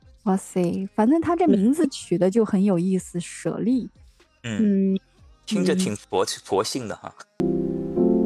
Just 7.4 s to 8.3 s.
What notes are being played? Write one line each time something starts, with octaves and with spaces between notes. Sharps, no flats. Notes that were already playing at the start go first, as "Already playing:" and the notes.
Already playing: E3 G3 C4 F4
F#3 A3 C4 F4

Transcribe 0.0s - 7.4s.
哇塞，反正他这名字取的就很有意思，舍利，嗯，嗯，听着嗯挺佛佛性的哈，